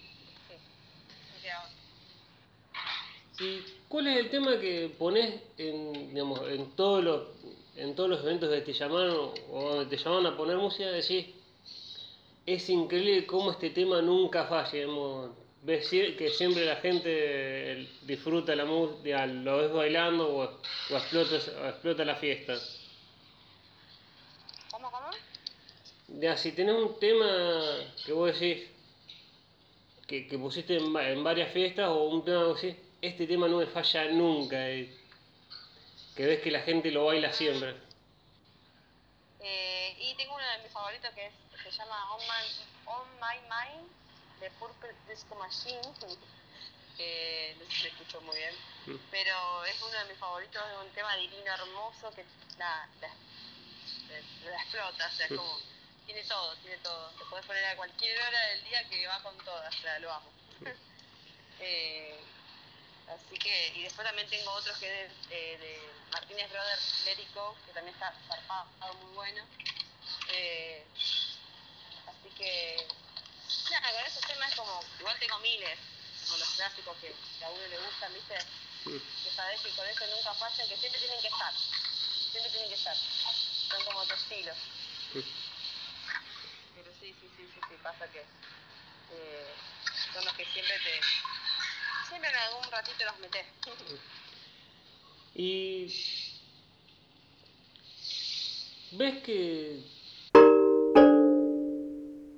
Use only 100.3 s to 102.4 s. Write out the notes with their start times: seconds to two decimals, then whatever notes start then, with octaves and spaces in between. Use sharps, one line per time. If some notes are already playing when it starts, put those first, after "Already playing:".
100.35 D#4 G4 A#4 D5 A#5 C6
100.95 D4 A4 C5 D5